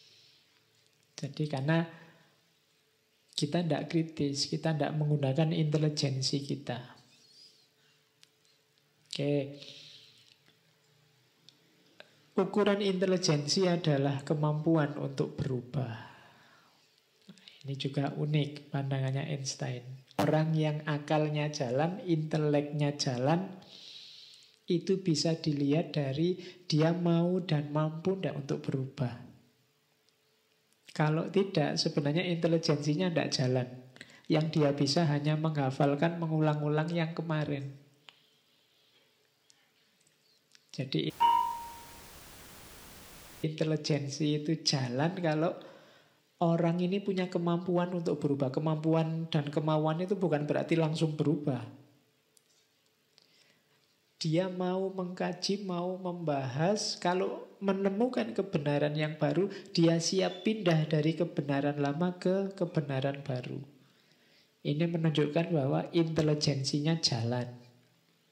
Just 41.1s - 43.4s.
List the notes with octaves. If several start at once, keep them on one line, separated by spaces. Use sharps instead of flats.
A#5 B5